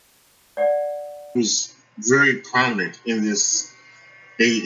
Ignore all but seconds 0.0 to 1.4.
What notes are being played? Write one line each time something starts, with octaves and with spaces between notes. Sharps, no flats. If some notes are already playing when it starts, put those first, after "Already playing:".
D5 F#5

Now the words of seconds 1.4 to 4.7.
was very prominent in this eight